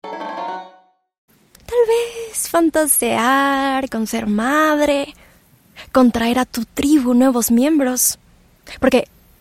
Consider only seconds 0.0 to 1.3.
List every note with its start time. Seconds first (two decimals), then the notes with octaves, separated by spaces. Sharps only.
0.04 F#3 A4
0.13 E4
0.20 A3 D#4
0.25 C4 E4
0.37 F#3 F4
0.48 F#4